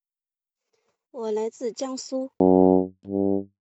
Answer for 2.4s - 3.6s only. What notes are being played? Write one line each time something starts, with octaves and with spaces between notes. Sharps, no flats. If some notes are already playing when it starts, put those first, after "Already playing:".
Already playing: F#2
G2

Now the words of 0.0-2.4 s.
我来自江苏。